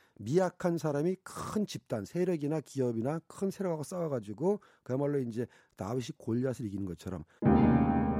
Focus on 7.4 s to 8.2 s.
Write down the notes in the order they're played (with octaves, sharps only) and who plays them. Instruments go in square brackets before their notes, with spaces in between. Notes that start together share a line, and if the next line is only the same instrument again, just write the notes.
[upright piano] F1 D#2 C#3 G#3